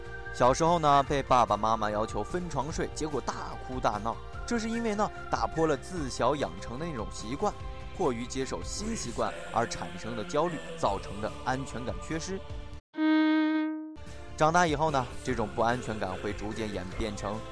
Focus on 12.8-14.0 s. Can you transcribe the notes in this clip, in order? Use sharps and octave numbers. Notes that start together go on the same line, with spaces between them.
D#4